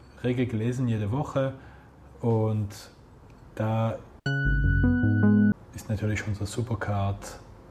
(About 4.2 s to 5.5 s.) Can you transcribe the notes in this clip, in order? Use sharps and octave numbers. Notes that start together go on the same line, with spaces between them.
C#3 F#6
G#1
F#2
B3
G#2
G#3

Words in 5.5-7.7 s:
ist natürlich unsere Supercard